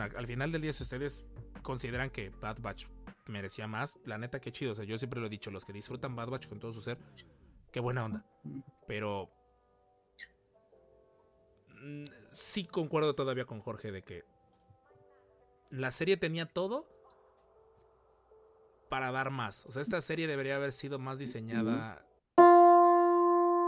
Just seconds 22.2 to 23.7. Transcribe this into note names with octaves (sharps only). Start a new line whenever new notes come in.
F4